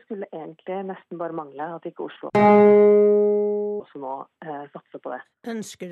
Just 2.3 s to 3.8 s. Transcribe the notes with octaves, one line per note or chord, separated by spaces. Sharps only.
G#3